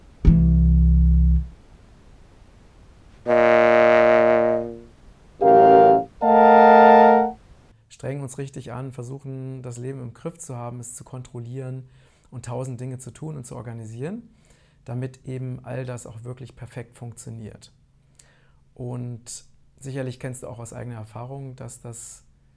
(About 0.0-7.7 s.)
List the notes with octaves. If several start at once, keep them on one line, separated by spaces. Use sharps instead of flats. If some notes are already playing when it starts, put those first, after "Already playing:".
C2 E3
A#2 D#5
A1 F#2 G4 A#4 F5
A3 A#4 D#5 F5 F#5 A5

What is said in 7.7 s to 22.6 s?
strengen uns richtig an, versuchen das Leben im Griff zu haben, es zu kontrollieren und tausend Dinge zu tun und zu organisieren, damit eben all das auch wirklich perfekt funktioniert. Und sicherlich kennst du auch aus eigener Erfahrung, dass das